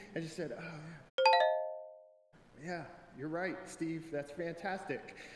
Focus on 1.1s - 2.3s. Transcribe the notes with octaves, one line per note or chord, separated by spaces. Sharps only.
C5
A5
F5
D#5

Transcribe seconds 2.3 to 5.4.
yeah, you're right, Steve. That's fantastic.